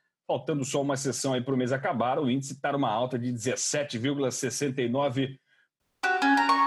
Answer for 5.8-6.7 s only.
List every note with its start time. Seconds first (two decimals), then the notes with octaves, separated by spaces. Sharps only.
6.03 F#4 G4
6.22 C#4
6.37 A#5
6.49 C#6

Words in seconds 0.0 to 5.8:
faltando só uma sessão aí para o mês acabar. O índice está numa alta de 17,69%.